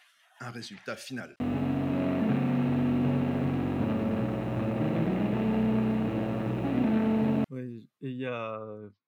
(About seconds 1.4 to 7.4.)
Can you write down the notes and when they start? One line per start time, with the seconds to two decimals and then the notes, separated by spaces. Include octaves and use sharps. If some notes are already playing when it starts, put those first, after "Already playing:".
Already playing: F#1 B3
1.54 C#3
1.92 F#2
2.21 A3
2.29 C#3 B3
2.67 F#1
3.05 C#3
3.43 F#1
3.80 A2
4.19 B1
4.57 A2
4.80 D#3
4.93 B1 E3
5.07 F#3
5.19 G#3
5.32 B1 A3
5.70 B1
6.08 A2
6.46 B1
6.64 C#4
6.74 B3
6.84 F#1 A3
7.21 C#3